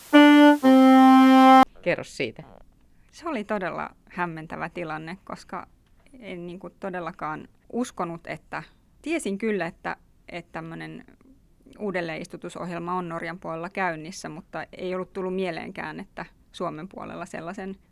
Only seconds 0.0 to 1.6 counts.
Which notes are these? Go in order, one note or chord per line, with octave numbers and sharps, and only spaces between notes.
D4
C4